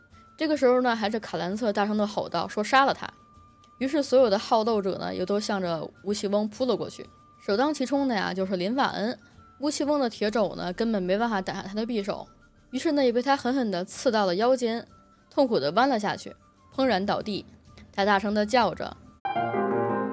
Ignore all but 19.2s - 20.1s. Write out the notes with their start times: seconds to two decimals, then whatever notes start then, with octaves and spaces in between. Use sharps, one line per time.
19.25 G5
19.35 A#2 F5
19.53 G#3 C4 G4
19.71 A#2
19.88 G#3 C4